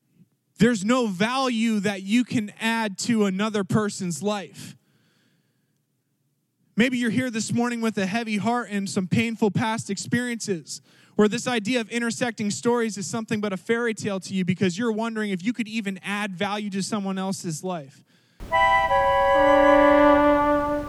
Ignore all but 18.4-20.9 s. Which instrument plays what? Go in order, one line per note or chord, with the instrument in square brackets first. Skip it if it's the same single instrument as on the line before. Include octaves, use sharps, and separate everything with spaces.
[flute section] E5 G5 B5
C#5 G5 B5
[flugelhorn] D4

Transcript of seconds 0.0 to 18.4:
there's no value that you can add to another person's life. Maybe you're here this morning with a heavy heart and some painful past experiences, where this idea of intersecting stories is something but a fairy tale to you because you're wondering if you could even add value to someone else's life.